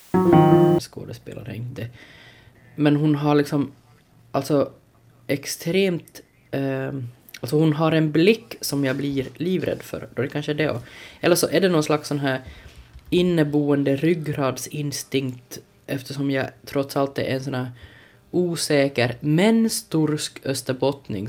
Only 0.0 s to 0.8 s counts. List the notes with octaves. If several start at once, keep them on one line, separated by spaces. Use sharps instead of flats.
F#3
F3
D#3
F3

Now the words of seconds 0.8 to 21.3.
skådespelare är inte? Men hon har liksom, alltså extremt... Eh, alltså hon har en blick som jag blir livrädd för. Då är det kanske det. Eller så är det någon slags sån här inneboende ryggradsinstinkt eftersom jag trots allt är en sån här osäker men stursk österbottning